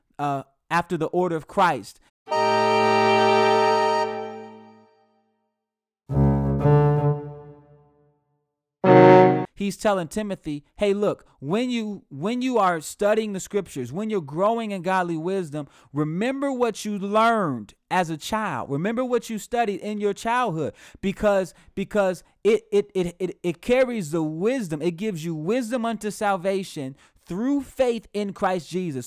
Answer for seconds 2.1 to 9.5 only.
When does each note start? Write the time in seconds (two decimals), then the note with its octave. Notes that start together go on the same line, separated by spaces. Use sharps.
2.32 A2 G4 A4 D#5 G5 A#5
6.11 C#2
6.60 D3
8.84 C3 D#3 F#3